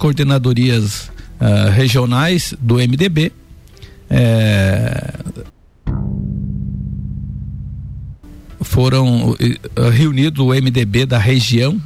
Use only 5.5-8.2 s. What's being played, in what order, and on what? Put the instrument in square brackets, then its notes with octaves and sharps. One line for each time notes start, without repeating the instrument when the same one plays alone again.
[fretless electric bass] G1 C2